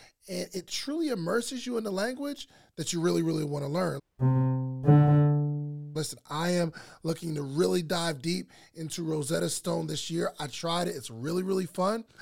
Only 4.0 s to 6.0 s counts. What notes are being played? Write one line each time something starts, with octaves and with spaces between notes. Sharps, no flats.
C3
D3